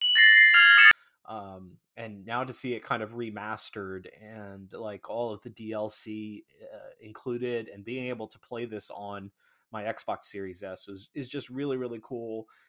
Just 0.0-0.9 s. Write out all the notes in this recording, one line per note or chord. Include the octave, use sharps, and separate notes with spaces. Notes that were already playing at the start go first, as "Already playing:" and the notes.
F#7
A6 A#6 C7
C7
F6 G#6 F7
D#6 A6 C#7 E7